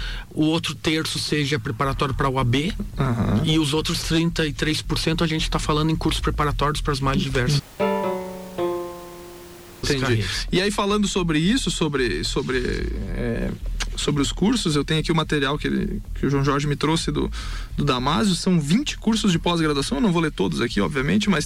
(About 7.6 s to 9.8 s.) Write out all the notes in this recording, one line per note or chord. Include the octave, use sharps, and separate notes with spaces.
G3 A4 F5
F#3
F3